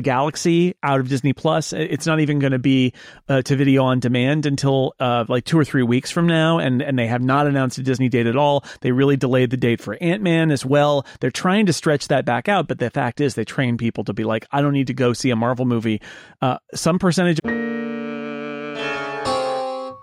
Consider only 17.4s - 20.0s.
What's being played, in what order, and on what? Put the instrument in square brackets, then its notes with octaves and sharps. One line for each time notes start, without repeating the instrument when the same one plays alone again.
[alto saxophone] D3 [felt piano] A#3 A#6
[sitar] C#3 A3
[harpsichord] C4 G4 G#4 [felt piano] C#6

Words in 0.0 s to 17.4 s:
Galaxy out of Disney Plus. It's not even going to be uh, to video on demand until uh, like two or three weeks from now, and and they have not announced a Disney date at all. They really delayed the date for Ant Man as well. They're trying to stretch that back out, but the fact is, they train people to be like, I don't need to go see a Marvel movie. Uh, some percentage